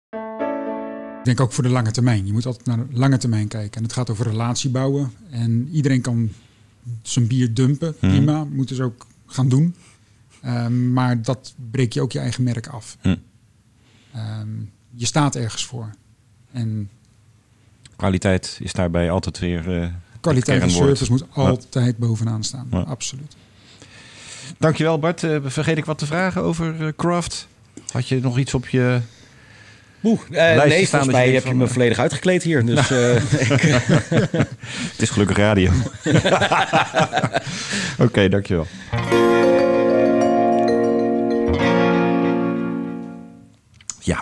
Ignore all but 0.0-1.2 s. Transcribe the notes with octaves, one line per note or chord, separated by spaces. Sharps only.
A3
C#4 E4 A4 D5
A3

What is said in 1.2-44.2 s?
denk ook voor de lange termijn. Je moet altijd naar de lange termijn kijken. En het gaat over relatie bouwen. En iedereen kan zijn bier dumpen. Hmm. Prima, moet dus ook gaan doen. Um, maar dat breek je ook je eigen merk af. Hmm. Um, je staat ergens voor. En kwaliteit is daarbij altijd weer. Uh, kwaliteit en service moet altijd bovenaan staan. Absoluut. Dankjewel Bart. Uh, vergeet ik wat te vragen over uh, Craft? Had je nog iets op je Oeh, uh, nee, volgens mij heb je me volledig uitgekleed hier. Dus, nou. ik, het is gelukkig radio. Oké, okay, dankjewel. Ja,